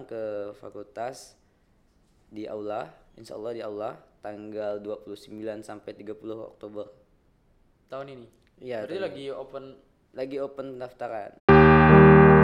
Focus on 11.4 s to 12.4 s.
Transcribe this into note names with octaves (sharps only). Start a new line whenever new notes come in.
D#2 G4
D#3 G3